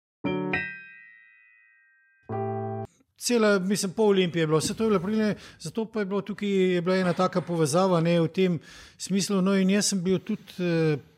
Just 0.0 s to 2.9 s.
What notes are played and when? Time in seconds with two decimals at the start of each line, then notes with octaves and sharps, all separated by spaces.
0.24 D3 F#3 D7 G7
0.53 G6 A#6 B6 D#7 E7
2.29 A2 G4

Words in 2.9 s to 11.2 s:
Cela, mislim, pol Olimpije je bilo, vse to je bilo prilne, zato pa je bilo tukaj je bila ena taka povezava ne, v tem smislu. No, in jaz sem bil tudi eh,